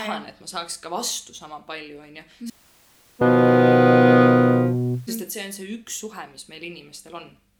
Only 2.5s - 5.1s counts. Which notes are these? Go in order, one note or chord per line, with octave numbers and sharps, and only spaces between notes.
B2 D#3 F3 B3